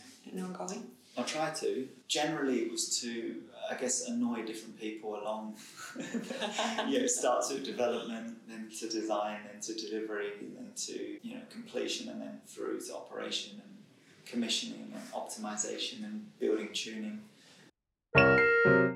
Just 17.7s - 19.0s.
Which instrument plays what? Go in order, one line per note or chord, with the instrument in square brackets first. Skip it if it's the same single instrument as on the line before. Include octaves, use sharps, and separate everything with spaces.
[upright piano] C2 C#5 E7 [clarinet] A#4
[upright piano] C7
C3 F#3